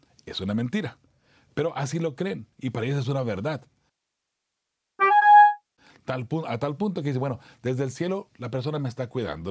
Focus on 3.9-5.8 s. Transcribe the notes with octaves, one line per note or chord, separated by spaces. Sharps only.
G4
G#5
G#5